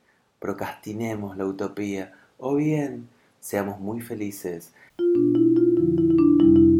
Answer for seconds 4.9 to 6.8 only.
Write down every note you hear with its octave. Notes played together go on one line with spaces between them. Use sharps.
F4
B2 B3 D4
E4
F4
F2 D3 F3 E4
E4
E4
D4
F2 C3 G3 E4
E4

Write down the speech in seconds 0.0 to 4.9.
Procrastinemos la utopía, o bien seamos muy felices